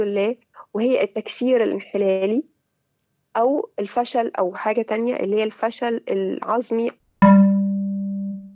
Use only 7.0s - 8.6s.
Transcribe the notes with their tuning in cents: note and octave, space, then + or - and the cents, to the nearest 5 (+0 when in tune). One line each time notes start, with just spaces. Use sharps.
G3 +10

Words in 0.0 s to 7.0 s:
لله وهي التكسير الانحلالي أو الفشل أو حاجة تانية اللي هي الفشل العظمي